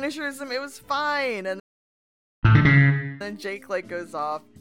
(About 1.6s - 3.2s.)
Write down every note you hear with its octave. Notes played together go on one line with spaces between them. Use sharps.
A2
D3
C#3